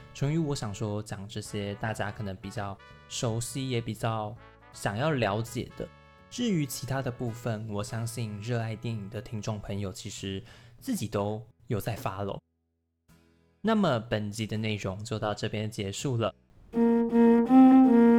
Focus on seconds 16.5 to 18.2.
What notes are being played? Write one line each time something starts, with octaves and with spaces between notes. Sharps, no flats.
A#3
A#3
C4
A#3